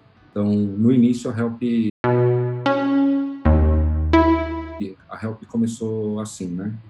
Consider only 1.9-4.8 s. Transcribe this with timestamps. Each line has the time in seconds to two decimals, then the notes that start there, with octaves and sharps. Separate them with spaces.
2.04 B2
2.66 C#4
3.45 D#2
4.13 E4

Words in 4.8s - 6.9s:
a Help começou assim, né?